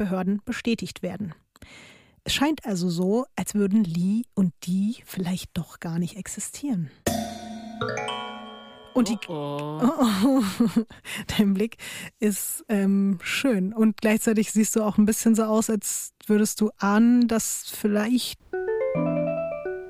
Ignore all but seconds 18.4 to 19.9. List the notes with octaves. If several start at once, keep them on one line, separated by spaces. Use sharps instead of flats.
F#4
A4
C5
E3 B3 D4 D5
E5
D5
E5
E5
D5
F#4